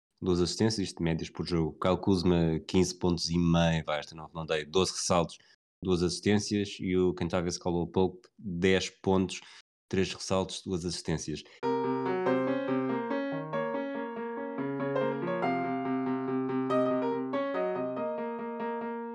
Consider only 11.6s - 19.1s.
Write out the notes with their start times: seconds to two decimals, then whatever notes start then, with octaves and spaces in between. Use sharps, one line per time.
11.63 C3 A#4
11.84 C3
12.05 F#3
12.26 C3 C5
12.47 C#4
12.68 C3
12.89 A#3
13.10 C#4
13.32 D#3
13.53 A#3 C#5
13.74 C#4
13.94 A#3
14.16 A#3
14.37 C#4
14.58 C#3
14.80 C#3 C#5
14.96 C5
15.01 A#3
15.11 A#4
15.22 F3
15.27 C#5
15.42 C3 F5
15.64 C3
15.85 C3
16.06 C3
16.27 C3
16.49 C3
16.69 C3 D#5
16.86 C3 D#5
17.02 A#4
17.11 C3
17.33 C#4 C#5
17.54 F#3 D#5
17.75 C3 D#5
17.96 A#3 D#5
18.18 A#3
18.39 A#3
18.60 A#3
18.81 A#3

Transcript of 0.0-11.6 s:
2 assistências, isto médias por jogo. Kyle Kuzma, 15 pontos e meio, vai, esta não dei 12 ressaltos, 2 assistências. E o Kentavious Caldwell Pope, 10 pontos, 3 ressaltos, 2 assistências.